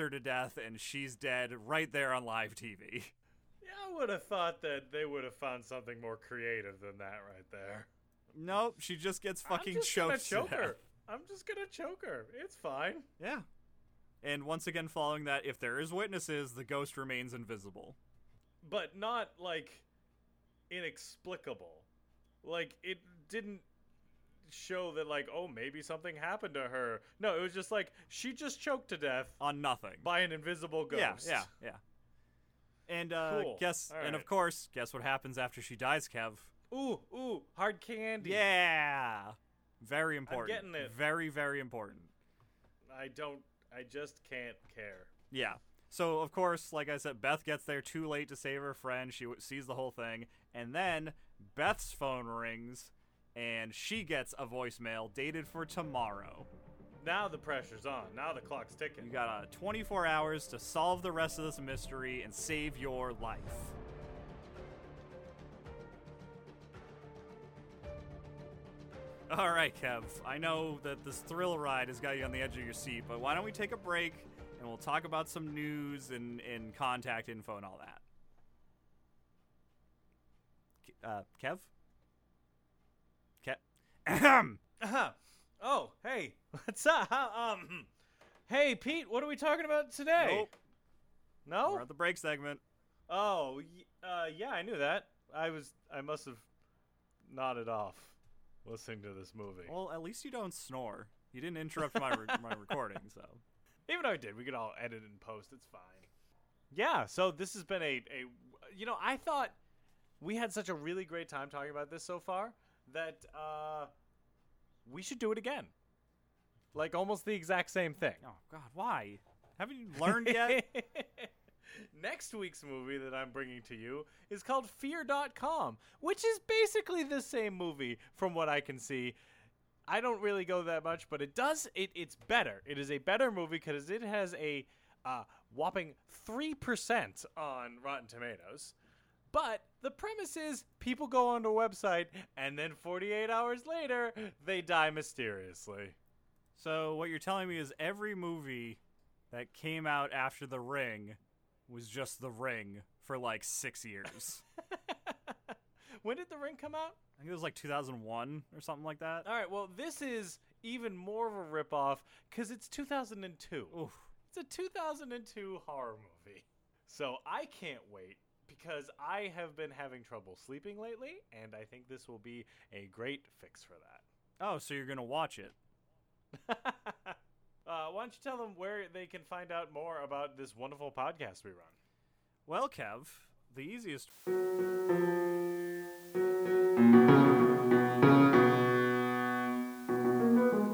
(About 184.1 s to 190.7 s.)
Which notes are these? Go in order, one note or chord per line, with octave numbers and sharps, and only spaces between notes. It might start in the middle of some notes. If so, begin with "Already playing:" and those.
F#3
F#3
F3
F#3
F#3
A#2
B2
C#3
B2
B2
B2
C#3
B2
B2
B2
A#3
B3
G#3